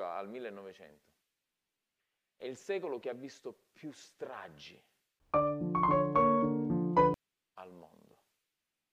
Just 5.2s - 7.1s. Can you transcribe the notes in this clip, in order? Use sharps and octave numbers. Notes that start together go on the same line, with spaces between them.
D3 D5 D6
F3
C#6
C6
D3 C#5 C#6
A#3 C#5 C#6
D3
F3
D3 B4 B5